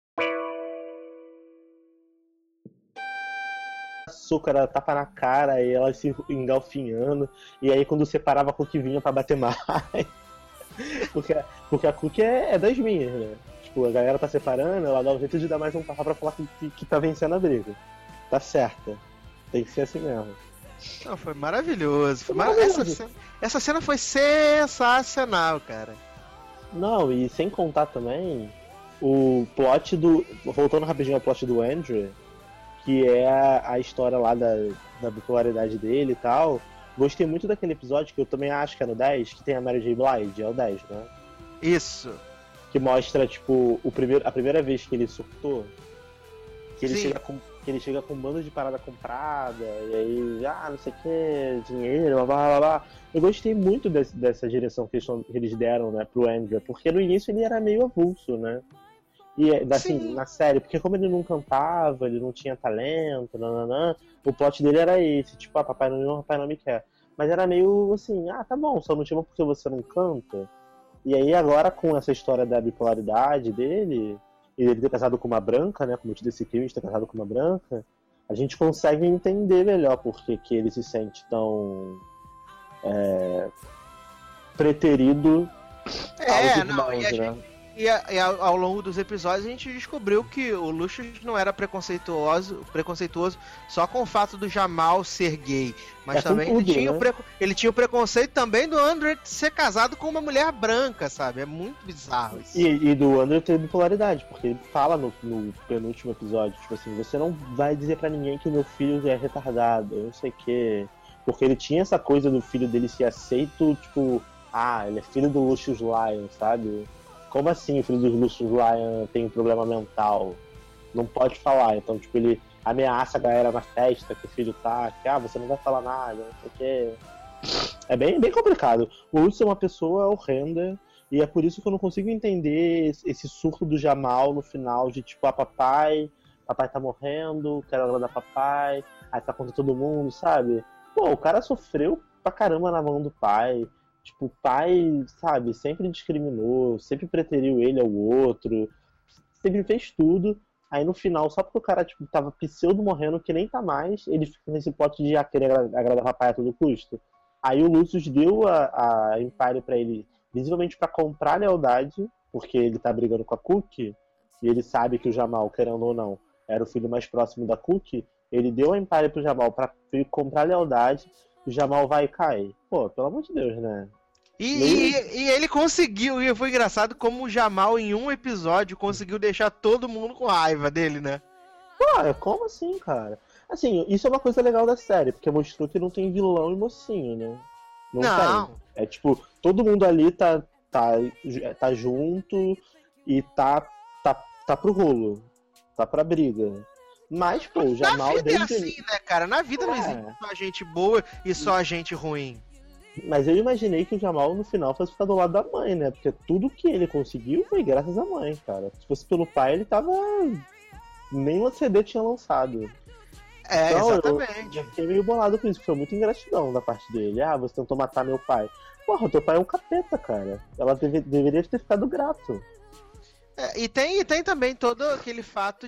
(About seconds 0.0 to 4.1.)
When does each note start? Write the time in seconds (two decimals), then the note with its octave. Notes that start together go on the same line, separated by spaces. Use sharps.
0.18 E4 B4 C#5 D5
2.96 G5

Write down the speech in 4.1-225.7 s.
soco, era tapa na cara, e elas se engalfinhando, e aí quando separava a Cookie vinha pra bater mais. porque, porque a Cookie é, é das minhas, né? Tipo, a galera tá separando, ela dá um jeito de dar mais um tapa pra falar que, que, que tá vencendo a briga. Tá certa. Tem que ser assim mesmo. Não, foi maravilhoso. Foi Foi mara- maravilhoso. Essa, cena, essa cena foi sensacional, cara. Não, e sem contar também o plot do. Voltando rapidinho ao plot do Andrew, que é a, a história lá da, da bipolaridade dele e tal. Gostei muito daquele episódio, que eu também acho que é no 10, que tem a Mary J. Blige, é o 10, né? Isso. Que mostra, tipo, o primeiro, a primeira vez que ele surtou. Que ele, Sim. chega com, que ele chega com um bando de parada comprada, e aí, ah, não sei o que, dinheiro, blá blá blá blá. Eu gostei muito desse- dessa direção que eles, que eles deram, né, pro Andrew, porque no início ele era meio avulso, né? E assim, Sim. na série, porque como ele não cantava, ele não tinha talento, nananã, o plot dele era esse, tipo, ah, papai não me ama, papai não me quer. Mas era meio assim, ah, tá bom, só não te ama porque você não canta. E aí agora com essa história da bipolaridade dele, e ele ter casado com uma branca, né, cometido esse crime de ter casado com uma branca, a gente consegue entender melhor por que, que ele se sente tão é, preterido É, aos não, irmãos, né? E, a- e ao, ao longo dos episódios a gente descobriu que o Lucius não era preconceituoso, preconceituoso só com o fato do Jamal ser gay, mas É também ele, tinha né? ele tinha o preconceito também do Andrew ser casado com uma mulher branca, sabe? É muito bizarro isso. E, e do Andrew ter bipolaridade, porque ele fala no, no penúltimo episódio, tipo assim, você não vai dizer pra ninguém que meu filho é retardado, eu não sei o quê. Porque ele tinha essa coisa do filho dele ser aceito, tipo, ah, ele é filho do Lucius Lyon, sabe? Como assim o filho do Lucius Lyon tem um problema mental? Não pode falar, então, tipo, ele ameaça a galera na festa que o filho tá, que, ah, você não vai falar nada, não sei o quê. É bem, bem complicado. O Lucius é uma pessoa horrenda, e é por isso que eu não consigo entender esse- esse surto do Jamal no final de tipo, ah, papai, papai tá morrendo, quero agradar papai, aí tá contra todo mundo, sabe? Pô, o cara sofreu pra caramba na mão do pai. Tipo, o pai, sabe, sempre discriminou, sempre preteriu ele ao outro, sempre fez tudo. Aí no final, só porque o cara, tipo, tava pseudo morrendo, que nem tá mais, ele fica nesse pote de ah, querer agra- agradar papai a todo custo. Aí o Lucius deu a, a Empire pra ele visivelmente pra comprar lealdade, porque ele tá brigando com a Cookie, e ele sabe que o Jamal, querendo ou não, era o filho mais próximo da Cookie, ele deu a Empire pro Jamal pra comprar lealdade, o Jamal vai e cai. Pô, pelo amor de Deus, né? E, Meio- e- e ele conseguiu, e foi engraçado como o Jamal em um episódio conseguiu deixar todo mundo com raiva dele, né? Pô, como assim, cara? Assim, isso é uma coisa legal da série, porque mostrou que não tem vilão e mocinho, né? Não, Não. tem. É tipo, todo mundo ali tá, tá, tá junto e tá, tá, tá pro rolo. Tá pra briga. Mas, pô, o Na Jamal vida é assim, né, cara? Na vida não É. existe só gente boa e só gente ruim. Mas eu imaginei que o Jamal no final fosse ficar do lado da mãe, né? Porque tudo que ele conseguiu foi graças à mãe, cara. Se fosse pelo pai, ele tava. Nem CD tinha lançado. É, Então, eu- exatamente. Eu fiquei meio bolado com isso, foi muito ingratidão da parte dele. Ah, você tentou matar meu pai. Porra, teu pai é um capeta, cara. Ela deve- deveria ter ficado grato. É, e, tem, e tem também todo aquele fato